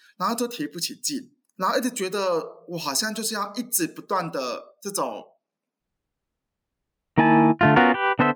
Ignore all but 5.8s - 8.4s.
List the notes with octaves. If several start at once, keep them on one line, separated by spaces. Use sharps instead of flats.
D#3 A#3 E4 G#5 A5
D3 A3 F4
B3 C#4 F4 F#4 A#4
G4 B4
D3 B3 A4 C5 E5